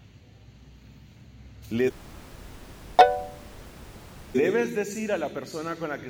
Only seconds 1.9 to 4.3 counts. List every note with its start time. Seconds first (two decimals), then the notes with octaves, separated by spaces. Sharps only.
2.99 B4 D5 F#5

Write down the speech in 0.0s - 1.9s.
le